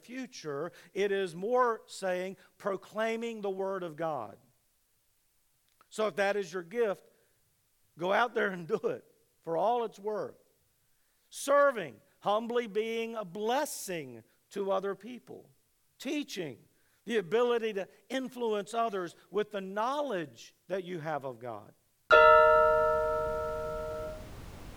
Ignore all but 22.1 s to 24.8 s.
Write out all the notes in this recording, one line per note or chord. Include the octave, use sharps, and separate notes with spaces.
A#4 D#5 E6 F6